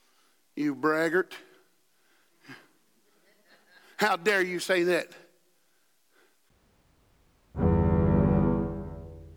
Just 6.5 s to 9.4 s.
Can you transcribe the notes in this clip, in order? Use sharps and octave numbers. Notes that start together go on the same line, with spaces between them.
G1 E2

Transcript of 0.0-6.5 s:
You braggart. How dare you say that?